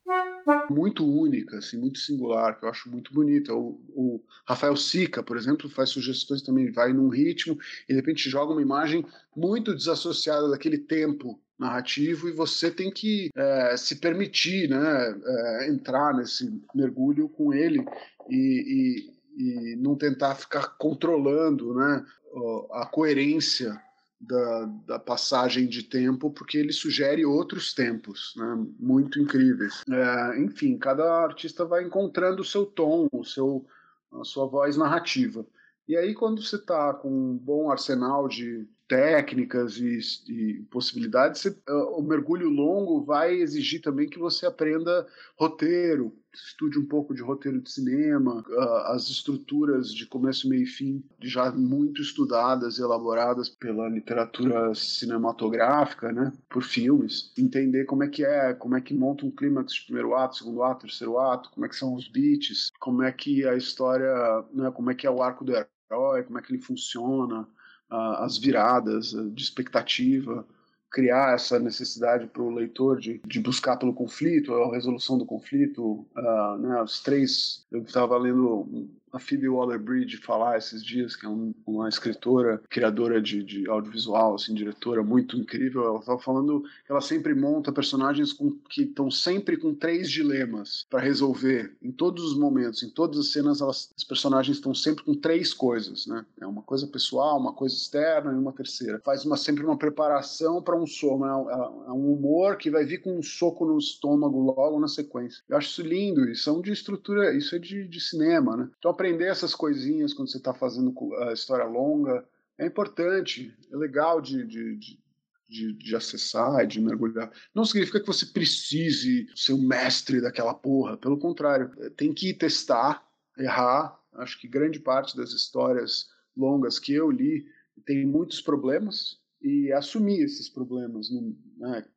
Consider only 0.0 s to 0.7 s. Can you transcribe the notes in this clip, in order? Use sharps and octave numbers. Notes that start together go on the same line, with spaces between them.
F#4
D4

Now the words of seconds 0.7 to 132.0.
muito única, assim, muito singular, que eu acho muito bonita. O, o, Rafael Sica, por exemplo, faz sugestões também, vai num ritmo e de repente joga uma imagem muito desassociada daquele tempo narrativo e você tem que é, se permitir né, é, entrar nesse mergulho com ele e, e e não tentar ficar controlando né, a coerência da, da, passagem de tempo, porque ele sugere outros tempos né, muito incríveis. É, enfim, cada artista vai encontrando o seu tom, o seu, a sua voz narrativa. E aí, quando você está com um bom arsenal de técnicas e, e possibilidades, você, uh, o mergulho longo vai exigir também que você aprenda roteiro, estude um pouco de roteiro de cinema, uh, as estruturas de começo, meio e fim, já muito estudadas e elaboradas pela literatura cinematográfica, né, por filmes, entender como é que é, como é que monta um clímax de primeiro ato, segundo ato, terceiro ato, como é que são os beats, como é que a história, né, como é que é o arco do herói, como é que ele funciona, as viradas de expectativa, criar essa necessidade para o leitor de, de buscar pelo conflito, a resolução do conflito. Uh, né, os três, eu estava lendo a Phoebe Waller-Bridge falar esses dias, que é um, uma escritora, criadora de, de, audiovisual, assim, diretora muito incrível. Ela estava falando que ela sempre monta personagens com, que estão sempre com três dilemas para resolver em todos os momentos, em todas as cenas, elas, os personagens estão sempre com três coisas, né? É uma coisa pessoal, uma coisa externa e uma terceira. Faz uma, sempre uma preparação para um soco, né? É, é um humor que vai vir com um soco no estômago logo na sequência. Eu acho isso lindo, isso é de estrutura, isso é de, de cinema, né? Então aprender essas coisinhas quando você está fazendo a história longa é importante, é legal de, de, de de, de, acessar de mergulhar. Não significa que você precise ser o mestre daquela porra. Pelo contrário, tem que testar, errar. Acho que grande parte das histórias longas que eu li tem muitos problemas e assumir esses problemas, né,